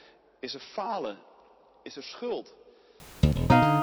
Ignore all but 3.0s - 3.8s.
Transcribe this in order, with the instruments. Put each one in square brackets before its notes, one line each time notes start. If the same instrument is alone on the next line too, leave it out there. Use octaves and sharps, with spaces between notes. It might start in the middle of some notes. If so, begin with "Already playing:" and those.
[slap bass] D2
E1
[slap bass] B2 B3 [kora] D#4 D#5 F5
[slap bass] D3